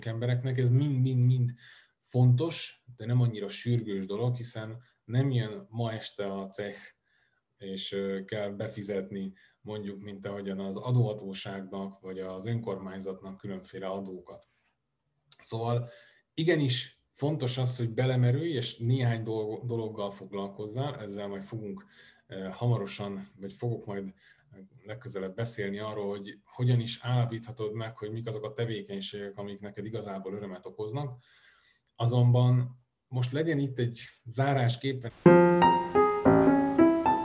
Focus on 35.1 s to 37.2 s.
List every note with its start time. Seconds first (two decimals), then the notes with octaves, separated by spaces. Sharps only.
35.26 F3
35.62 A#5
35.95 G#4
36.25 A1
36.47 C#4
36.78 E4
37.06 A5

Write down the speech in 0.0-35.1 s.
embereknek, ez mind-mind-mind fontos, de nem annyira sürgős dolog, hiszen nem jön ma este a cech, és kell befizetni mondjuk, mint ahogyan az adóhatóságnak vagy az önkormányzatnak különféle adókat. Szóval igenis fontos az, hogy belemerülj, és néhány dologgal foglalkozzál, ezzel majd fogunk hamarosan, vagy fogok majd legközelebb beszélni arról, hogy hogyan is állapíthatod meg, hogy mik azok a tevékenységek, amik neked igazából örömet okoznak. Azonban most legyen itt egy zárásképpen